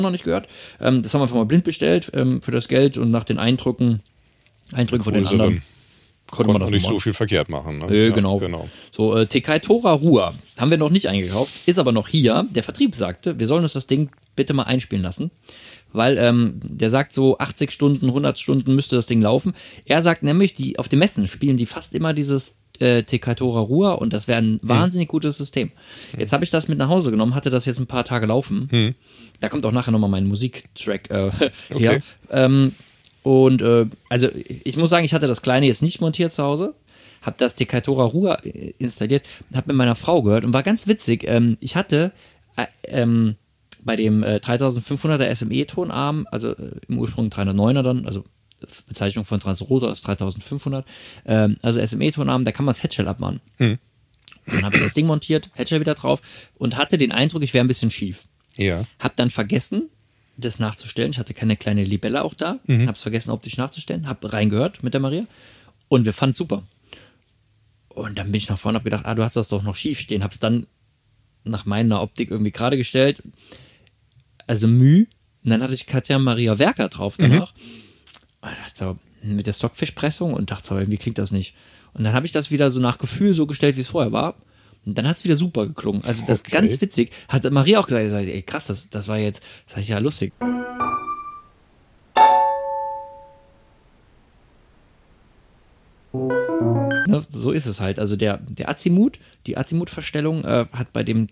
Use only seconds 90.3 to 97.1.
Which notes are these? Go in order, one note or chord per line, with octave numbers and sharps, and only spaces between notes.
B3
D6
C#5 F#5 A5
C3
B4
E4
A#2
C#4
G6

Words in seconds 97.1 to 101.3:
ne? So ist es halt. Also der, der Azimut, die Azimut-Verstellung äh, hat bei dem